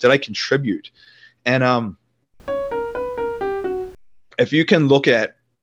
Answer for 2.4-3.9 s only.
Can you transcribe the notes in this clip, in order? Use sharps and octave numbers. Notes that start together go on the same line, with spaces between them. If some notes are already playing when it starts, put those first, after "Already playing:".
C#5
A#4
B4
A#4
G4
F#4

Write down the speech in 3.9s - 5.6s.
if you can look at